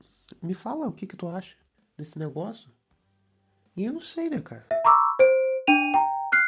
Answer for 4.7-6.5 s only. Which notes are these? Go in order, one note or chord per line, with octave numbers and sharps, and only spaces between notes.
E5
A#5 B5 C#6 D6 E6
C5 D7
D4 G5 D#7 F7
G5 A#5
F6 F#6 C7